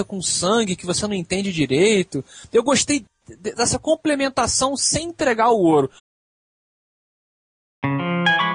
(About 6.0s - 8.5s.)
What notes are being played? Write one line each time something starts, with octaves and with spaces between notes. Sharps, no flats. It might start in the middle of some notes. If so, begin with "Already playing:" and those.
C#3
F3
E3 G#5
F3 G#3 B5 C#6 D6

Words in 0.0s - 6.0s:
com sangue que você não entende direito. Eu gostei dessa complementação sem entregar o ouro.